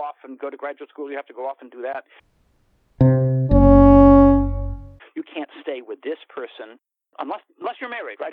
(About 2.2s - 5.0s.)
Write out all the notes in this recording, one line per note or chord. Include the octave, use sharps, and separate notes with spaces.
C3
F#1 C#4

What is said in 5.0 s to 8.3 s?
You can't stay with this person unless unless you're married, right?